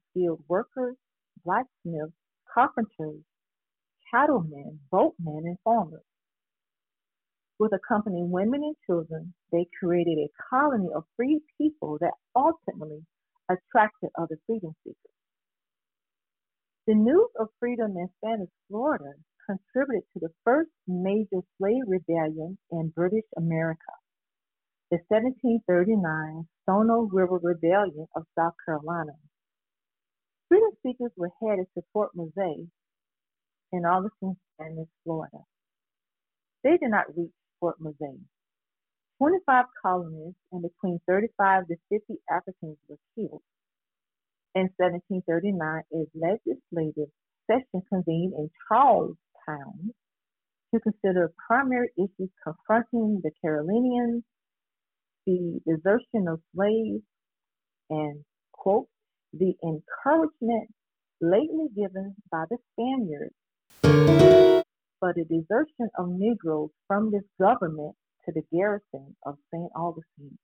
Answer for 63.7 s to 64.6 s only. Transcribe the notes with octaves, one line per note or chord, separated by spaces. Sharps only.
D3 A#4 C#5
E4
F#4 A#4
E4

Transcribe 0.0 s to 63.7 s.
skilled workers, blacksmiths, carpenters, cattlemen, boatmen, and farmers. With accompanying women and children, they created a colony of free people that ultimately attracted other freedom seekers. The news of freedom in Spanish Florida contributed to the first major slave rebellion in British America, the 1739 Stono River Rebellion of South Carolina. Freedom seekers were headed to Fort Mose in Augustine, Spanish Florida. They did not reach Fort Mose. 25 colonists and between 35 to 50 Africans were killed. In 1739, a legislative session convened in To consider primary issues confronting the Carolinians, the desertion of slaves, and, quote, the encouragement lately given by the Spaniards